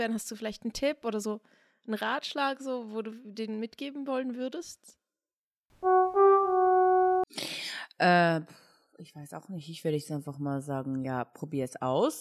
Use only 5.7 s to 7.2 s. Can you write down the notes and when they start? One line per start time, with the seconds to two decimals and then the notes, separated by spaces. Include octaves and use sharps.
5.84 F#4
6.15 G4
6.45 F#4